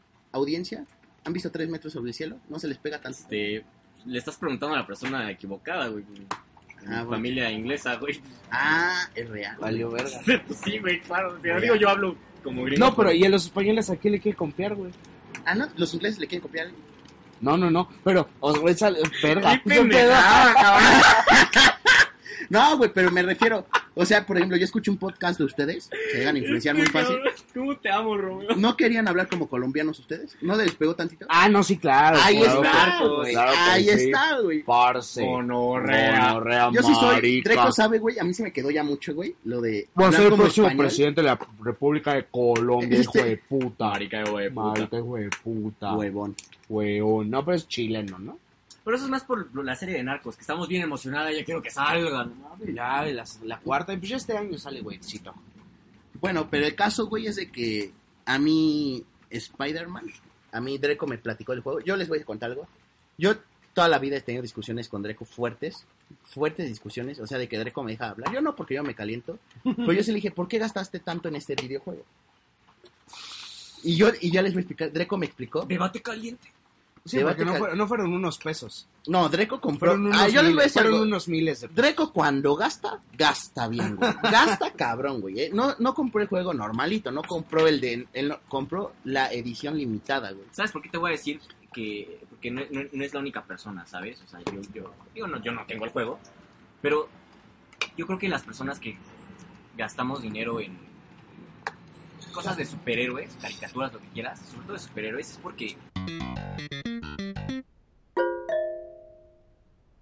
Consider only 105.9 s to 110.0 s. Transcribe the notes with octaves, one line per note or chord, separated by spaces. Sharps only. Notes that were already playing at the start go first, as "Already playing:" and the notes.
F#2
E3
B1
F#1
D3
C#3
A#3
D2
G3
G1
C4
F4 G#4 C5 C#5
D#5 E5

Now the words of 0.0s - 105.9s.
audiencia, ¿han visto tres metros sobre el cielo? No se les pega tanto. Este, le estás preguntando a la persona equivocada, güey. Ah, bueno. Familia inglesa, güey. Ah, es real. Valió verga. Pues sí, güey, claro. Te digo, yo hablo como gringo. No, pero ¿y a los españoles a quién le quiere copiar, güey? Ah, no, los ingleses le quieren copiar. No, no, no. Pero, os voy a sal- verga. ¡Qué pendejada, No, güey, pero me refiero. O sea, por ejemplo, yo escucho un podcast de ustedes, se dejan influenciar muy fácil. ¿Cómo te amo, Romeo? ¿No querían hablar como colombianos ustedes? ¿No les pegó tantito? Ah, no, sí, claro. Ahí claro está, güey. claro Ahí sí. está, güey. Parce. Gonorrea. Gonorrea, Yo sí soy. marica. Dreco sabe, güey. A mí se me quedó ya mucho, güey. Lo de. A hablar ser el próximo español. presidente de la República de Colombia, Este- hijo de puta. Marica, güey, puta. Marica, hijo de puta. Huevón. Huevón. No, pero es chileno, ¿no? Pero eso es más por la serie de Narcos, que estamos bien emocionada, ya quiero que salgan. Ya, la, la cuarta. Pues ya este año sale, güeycito. Bueno, pero el caso, güey, es de que a mí Spider-Man, a mí Dreco me platicó el juego. Yo les voy a contar algo. Yo toda la vida he tenido discusiones con Dreco fuertes, fuertes discusiones, o sea, de que Dreco me deja hablar. Yo no, porque yo me caliento. Pero yo sí le dije, ¿por qué gastaste tanto en este videojuego? Y yo, y ya les voy a explicar. Dreco me explicó. Debate caliente. Sí, porque no, fueron, no fueron unos pesos. No, Dreco compró. Fueron unos, Ah, yo les voy a miles, decir fueron algo. unos miles de pesos. Dreco cuando gasta, gasta bien, güey. Gasta cabrón, güey. ¿eh? No, no compró el juego normalito, no compró el de... Él no- compró la edición limitada, güey. ¿Sabes por qué te voy a decir que porque no, no- no es la única persona, ¿sabes? O sea, yo, yo, digo, no, yo no tengo el juego, pero yo creo que las personas que gastamos dinero en cosas de superhéroes, caricaturas, lo que quieras, sobre todo de superhéroes, es porque